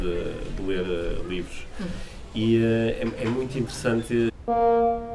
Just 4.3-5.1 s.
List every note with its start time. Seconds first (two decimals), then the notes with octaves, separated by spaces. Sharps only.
4.48 A#3